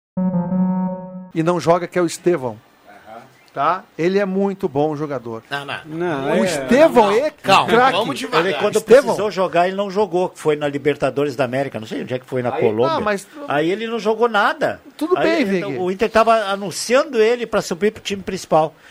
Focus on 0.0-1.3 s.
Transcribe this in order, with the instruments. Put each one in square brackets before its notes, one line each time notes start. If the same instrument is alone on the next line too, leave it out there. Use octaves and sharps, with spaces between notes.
[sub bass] F#3
F3
F#3